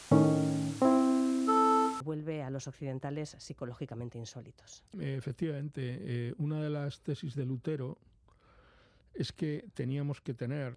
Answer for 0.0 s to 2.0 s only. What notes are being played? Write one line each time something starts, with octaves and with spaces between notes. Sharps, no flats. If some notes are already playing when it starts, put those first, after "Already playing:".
A2 D#3 C#4
C4 E4
A4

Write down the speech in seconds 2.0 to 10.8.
vuelve a los occidentales psicológicamente insólitos. Efectivamente, eh, una de las tesis de Lutero es que teníamos que tener